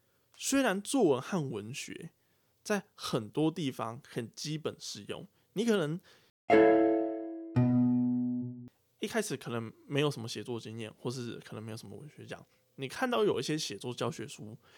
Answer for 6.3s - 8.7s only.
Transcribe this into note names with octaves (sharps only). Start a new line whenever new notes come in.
E4 A4 C#5 E5 F5
B2